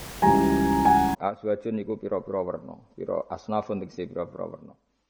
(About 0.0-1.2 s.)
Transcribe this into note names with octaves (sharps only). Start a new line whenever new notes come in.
C#2 C#3 E3 G3 G#5 A#5
F#5 G#5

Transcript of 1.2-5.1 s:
Azwajun iku pira-pira werna. Pira asnafun tegese pira-pira werna.